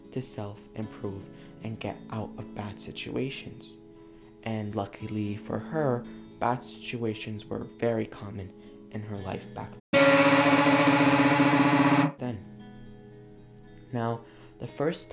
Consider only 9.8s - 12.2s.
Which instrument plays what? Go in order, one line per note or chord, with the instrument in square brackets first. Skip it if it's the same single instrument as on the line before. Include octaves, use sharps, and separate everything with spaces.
[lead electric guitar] D3 C#4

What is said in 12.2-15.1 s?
then. Now, the first